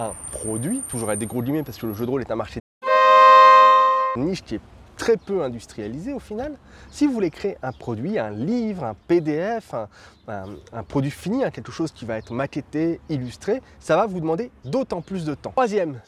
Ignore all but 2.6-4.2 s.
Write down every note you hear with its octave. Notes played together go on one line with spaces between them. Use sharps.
C5 D#5